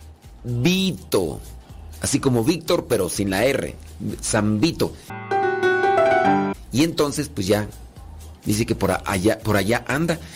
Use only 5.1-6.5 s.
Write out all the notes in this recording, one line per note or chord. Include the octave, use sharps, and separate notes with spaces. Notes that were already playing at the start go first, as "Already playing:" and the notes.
Already playing: A2 G3
G4
F#4
F#4
G4
E5
G5
F#5
G2 D3 G3 G5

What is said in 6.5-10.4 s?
Y entonces, pues ya Dice que por allá, por allá anda.